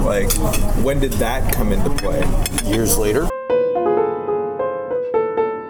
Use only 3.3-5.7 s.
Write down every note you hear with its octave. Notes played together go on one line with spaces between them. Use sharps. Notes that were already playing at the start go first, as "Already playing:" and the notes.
Already playing: C5
B4
F4
G#4
A4
G#4
C5
B4
A4
A4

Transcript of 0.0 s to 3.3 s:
Like, when did that come into play? years later.